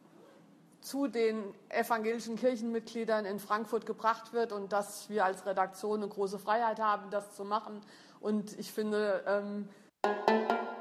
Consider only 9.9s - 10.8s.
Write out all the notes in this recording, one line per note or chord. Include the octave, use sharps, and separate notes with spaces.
G#3
A3
A#3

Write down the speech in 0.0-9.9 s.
zu den evangelischen Kirchenmitgliedern in Frankfurt gebracht wird und dass wir als Redaktion eine große Freiheit haben, das zu machen. Und ich finde, ähm,